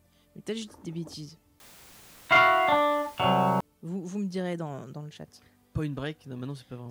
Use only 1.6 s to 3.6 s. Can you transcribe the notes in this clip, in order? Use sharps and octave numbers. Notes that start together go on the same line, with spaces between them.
E4 F#4 F5
D4
C2 F#3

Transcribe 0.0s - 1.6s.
Peut-être je dis des bêtises.